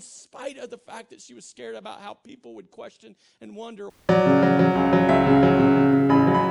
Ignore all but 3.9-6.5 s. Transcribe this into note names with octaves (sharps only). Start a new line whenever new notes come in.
F#3 D5
C#3
F#3
F#3
C#2
F#3
C#2 E5
C#3
F#3
C#3
C#3
C#3
A1 B5
F#3
B5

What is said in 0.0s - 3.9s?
spite of the fact that she was scared about how people would question and wonder